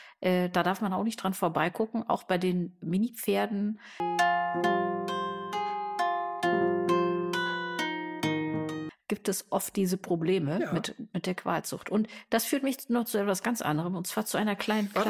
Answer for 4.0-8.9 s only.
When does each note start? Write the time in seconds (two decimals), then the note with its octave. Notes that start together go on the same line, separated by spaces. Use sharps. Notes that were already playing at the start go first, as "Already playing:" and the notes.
Already playing: F3 G#4
4.19 F4
4.54 F3
4.63 G3 F4
5.08 C5
5.53 G#4
5.99 F4
6.43 F3 F4
6.53 G3
6.61 F3
6.88 F3 C5
7.33 B4
7.79 D#4
8.23 D#3 D#4
8.54 D#3
8.69 D#5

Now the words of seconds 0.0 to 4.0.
äh, da darf man auch nicht dran vorbeigucken. Auch bei den Mini-Pferden